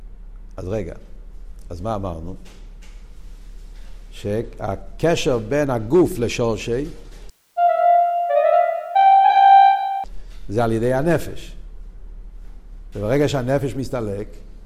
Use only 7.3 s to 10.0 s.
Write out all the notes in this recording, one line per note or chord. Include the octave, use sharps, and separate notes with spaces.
F5
E5
F5
D5
D#5
E5
F5
G5
G#5
G5